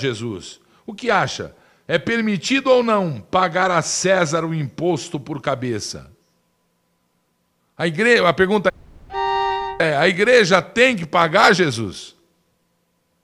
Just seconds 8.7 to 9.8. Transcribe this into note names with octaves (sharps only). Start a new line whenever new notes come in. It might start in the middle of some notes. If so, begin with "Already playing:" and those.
G4 A#5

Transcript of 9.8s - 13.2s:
é: a igreja tem que pagar, Jesus?